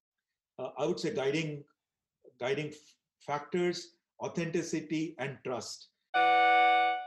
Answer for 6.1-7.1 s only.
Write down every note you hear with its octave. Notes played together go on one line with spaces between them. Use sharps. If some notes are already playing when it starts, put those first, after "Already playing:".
E3 D5 F#5